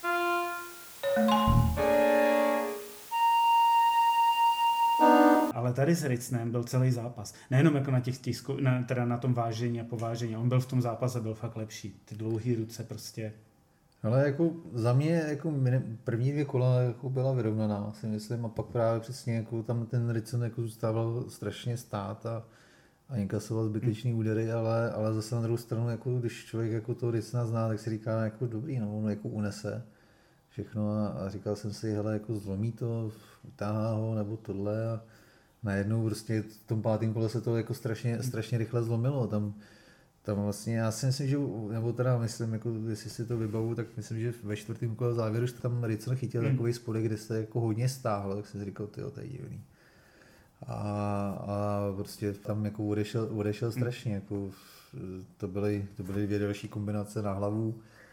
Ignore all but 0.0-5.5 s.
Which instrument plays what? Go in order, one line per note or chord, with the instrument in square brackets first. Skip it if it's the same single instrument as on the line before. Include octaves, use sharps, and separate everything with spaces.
[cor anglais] F4
[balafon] C#5
A3
G#5 C6
[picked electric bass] D#1
[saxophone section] A3 A#3 D4 G#4 C#5 D5
[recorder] A#5
[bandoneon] B3 D4 D#4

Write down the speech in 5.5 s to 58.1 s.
Ale tady s Ricnem byl celý zápas. Nejenom jako na těch tisku, na, teda na tom vážení a povážení. On byl v tom zápase, byl fakt lepší. Ty dlouhé ruce prostě. Ale jako za mě jako první dvě kola jako byla vyrovnaná, si myslím, a pak právě přesně jako tam ten Ricen jako zůstával strašně stát a, a inkasoval zbytečný údery, ale, ale zase na druhou stranu, jako když člověk jako to Ricena zná, tak si říká, jako dobrý, no, on jako unese všechno a, a říkal jsem si, hele, jako zlomí to, utáhá ho nebo tohle a najednou prostě v tom pátém kole se to jako strašně, strašně rychle zlomilo. Tam, tam vlastně já si myslím, že, nebo teda myslím, jako, jestli si to vybavu, tak myslím, že ve čtvrtém kole závěru že tam Ricon chytil hmm. takový spodek, kde se jako hodně stáhlo, tak jsem si říkal, ty to je divný. A, a prostě tam jako odešel, odešel hmm. strašně, jako, to byly, to byly dvě další kombinace na hlavu,